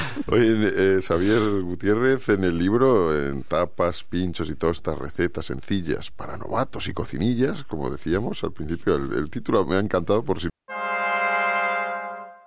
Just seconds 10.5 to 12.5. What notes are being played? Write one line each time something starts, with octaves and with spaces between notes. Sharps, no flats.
G3 G#3 G#4 C5 F5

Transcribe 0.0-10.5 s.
Oye, eh, Xavier Gutiérrez, en el libro, en tapas, pinchos y tostas, recetas sencillas para novatos y cocinillas, como decíamos al principio, el, el título me ha encantado por si